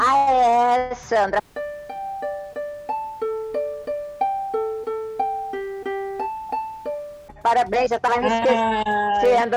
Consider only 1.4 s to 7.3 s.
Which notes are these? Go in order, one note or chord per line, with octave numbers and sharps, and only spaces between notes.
D5
G5
D5
D5
A5
A4
D5
D5
G5
A4
A4
G5
G4
G4
A5
A5
D5